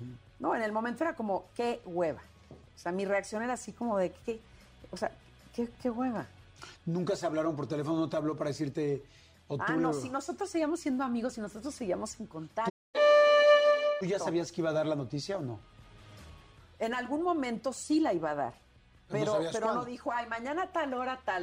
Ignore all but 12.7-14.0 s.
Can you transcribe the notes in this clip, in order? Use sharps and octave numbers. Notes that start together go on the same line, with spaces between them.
D5